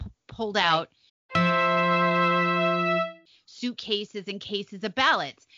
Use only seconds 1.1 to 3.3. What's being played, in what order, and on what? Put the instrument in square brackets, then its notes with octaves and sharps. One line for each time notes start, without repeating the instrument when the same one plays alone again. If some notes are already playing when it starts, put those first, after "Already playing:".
[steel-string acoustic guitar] F3 [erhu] C5 [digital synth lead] E5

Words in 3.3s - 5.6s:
suitcases and cases of ballots?